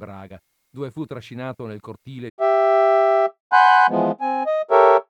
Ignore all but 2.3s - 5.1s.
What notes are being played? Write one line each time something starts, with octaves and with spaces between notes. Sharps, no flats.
G4 E5
F#5 G#5 B5 C6 F#6 G6
E3 F3 G#3 B3
C4 G#5
D#5
G4 A4 A#4 C#5 E5